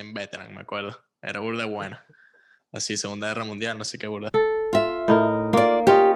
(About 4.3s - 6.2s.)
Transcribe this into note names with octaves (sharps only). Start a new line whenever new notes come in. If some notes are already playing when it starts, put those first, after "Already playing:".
A4
F4 E5
A2 D#4 A#4
A#3 F4 D5
C#4 F4 G4 D#5